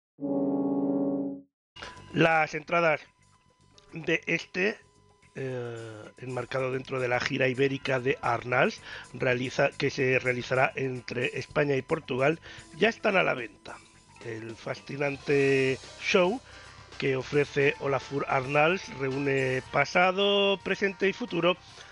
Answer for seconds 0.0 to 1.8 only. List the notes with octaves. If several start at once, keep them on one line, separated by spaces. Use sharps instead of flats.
E2 D3 G3 C#4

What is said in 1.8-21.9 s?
Las entradas de este, eh, enmarcado dentro de la gira ibérica de Arnals, realiza, que se realizará entre España y Portugal, ya están a la venta. El fascinante show que ofrece Olafur Arnals reúne pasado, presente y futuro,